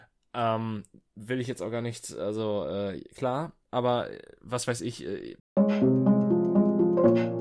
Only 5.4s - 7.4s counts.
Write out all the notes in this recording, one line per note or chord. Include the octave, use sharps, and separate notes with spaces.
G#3 C#5
C3
G#3
F3
G#3
F3
C5
A#2 C#5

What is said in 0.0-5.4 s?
Ähm, will ich jetzt auch gar nicht, also äh, klar, aber äh, was weiß ich, äh,